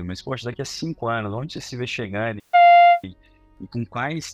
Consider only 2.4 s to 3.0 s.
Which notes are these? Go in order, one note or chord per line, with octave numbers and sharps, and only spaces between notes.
F5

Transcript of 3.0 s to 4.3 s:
e, e com quais